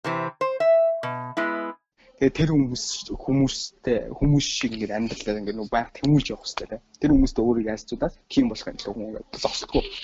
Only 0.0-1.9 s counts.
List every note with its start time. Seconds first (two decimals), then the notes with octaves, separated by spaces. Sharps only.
0.04 C3 E3 C4
0.41 C5
0.60 E5
1.03 B2
1.37 G#3 B3 E4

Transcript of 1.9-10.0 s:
тэгээ тэр хүмүүс хүмүүстэй хүмүүс шиг ингээд амьдралаа ингээд нөө баг тэмүүлж явах хэрэгтэй те тэр хүмүүстэй өөрийгөө айцуудаад тийм болох юм л хүн ингээд зогсдоггүй